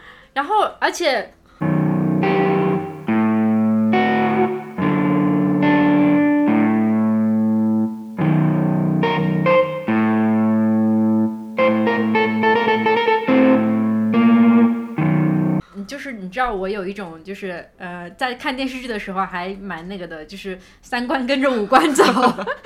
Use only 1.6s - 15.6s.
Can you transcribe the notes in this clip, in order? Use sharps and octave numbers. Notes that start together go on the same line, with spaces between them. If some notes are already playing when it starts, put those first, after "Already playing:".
Already playing: F#2 D#3
G4
A2
F#4
F#2 D3
D4
A2
F#2 D#3
A#4
C5
A2
A2 C5
A#4
A4
A4
A#4
A4
A4
A#4
A4
A2 C4
A#3
F#2 D#3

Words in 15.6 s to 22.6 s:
就是你知道，我有一种就是呃，在看电视剧的时候还蛮那个的，就是三观跟着五官走，